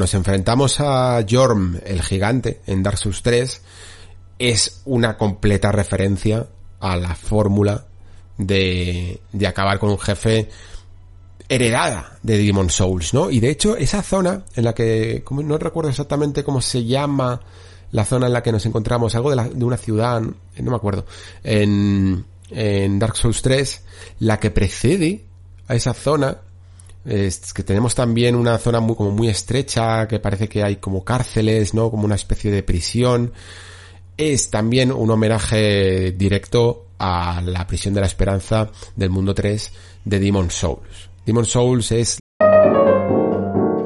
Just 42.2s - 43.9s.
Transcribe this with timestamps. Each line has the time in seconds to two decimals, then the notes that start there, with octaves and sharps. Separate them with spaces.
42.40 G2 D#5
42.52 D#5
42.63 D#3 F#3 A3 D5
42.74 C#5
42.85 G2 C5
43.09 D#3 F#3 A3
43.31 G2
43.54 D#3 F#3 A3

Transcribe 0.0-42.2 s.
nos enfrentamos a Jorm, el gigante, en Dark Souls 3, es una completa referencia a la fórmula de, de acabar con un jefe heredada de Demon Souls, ¿no? Y de hecho, esa zona en la que, no recuerdo exactamente cómo se llama la zona en la que nos encontramos, algo de, de una ciudad, no me acuerdo, en, en Dark Souls 3, la que precede a esa zona, es que tenemos también una zona muy, como muy estrecha, que parece que hay como cárceles, ¿no? Como una especie de prisión. Es también un homenaje directo a la prisión de la esperanza del mundo 3 de Demon Souls. Demon Souls es